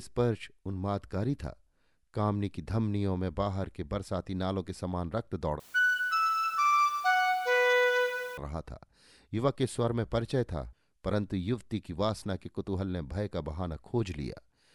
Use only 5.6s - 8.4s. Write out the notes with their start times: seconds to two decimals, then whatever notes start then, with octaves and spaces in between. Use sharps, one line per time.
5.74 F#6
6.11 E6
6.58 D6
7.04 F#5
7.45 B4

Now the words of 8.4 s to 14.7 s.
रहा था। युवक के स्वर में परिचय था, परंतु युवती की वासना के कुतूहल ने भय का बहाना खोज लिया।